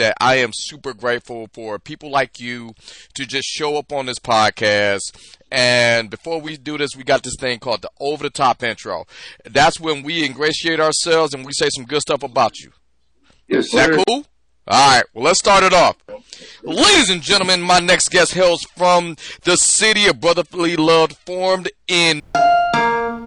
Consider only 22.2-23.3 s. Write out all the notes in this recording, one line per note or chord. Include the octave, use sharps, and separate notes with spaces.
F5
A#3